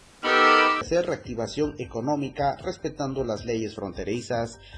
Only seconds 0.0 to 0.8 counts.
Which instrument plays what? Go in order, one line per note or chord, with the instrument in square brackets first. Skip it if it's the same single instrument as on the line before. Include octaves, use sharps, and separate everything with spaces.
[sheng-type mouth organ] B3 D#4 [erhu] G4 [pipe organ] A4 A#4 B5 [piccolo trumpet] E6